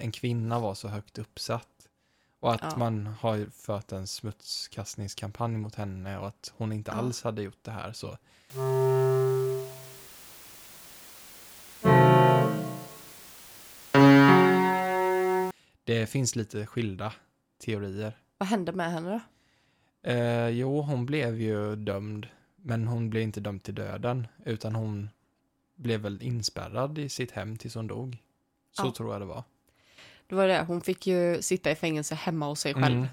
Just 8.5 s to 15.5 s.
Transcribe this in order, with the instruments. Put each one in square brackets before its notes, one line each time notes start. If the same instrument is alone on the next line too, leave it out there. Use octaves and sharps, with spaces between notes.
[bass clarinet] C3
[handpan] C3 D#3 F#3 [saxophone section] F3 A3
[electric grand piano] C#3
F#3